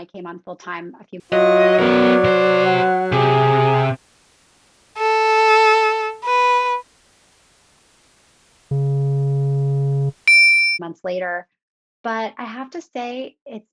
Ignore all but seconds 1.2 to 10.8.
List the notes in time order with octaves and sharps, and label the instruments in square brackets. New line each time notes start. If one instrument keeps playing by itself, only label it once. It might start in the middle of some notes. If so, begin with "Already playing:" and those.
[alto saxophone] F#3 [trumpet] F4 [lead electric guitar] D#5
[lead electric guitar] B3 A#4 [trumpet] D5
[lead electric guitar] C3 C5
[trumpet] F#5
[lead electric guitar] C3 [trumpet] G#4
[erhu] A4
B4
[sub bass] C#3
[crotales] D7